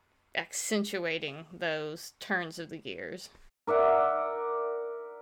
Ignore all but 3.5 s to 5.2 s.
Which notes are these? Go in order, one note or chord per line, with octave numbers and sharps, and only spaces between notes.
A#4 D5 E5 F#5